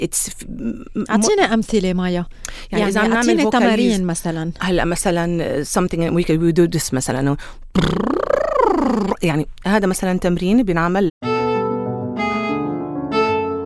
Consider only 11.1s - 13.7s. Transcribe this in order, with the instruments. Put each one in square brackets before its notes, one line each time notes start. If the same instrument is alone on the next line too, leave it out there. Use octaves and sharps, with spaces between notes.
[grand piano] B2 [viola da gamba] A4
[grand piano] B3
G3
B3
B2
B2
[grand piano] A3 [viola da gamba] G#4
[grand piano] A3
D3
F3
D3
C#4
[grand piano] A3 [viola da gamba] A4
[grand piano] F#2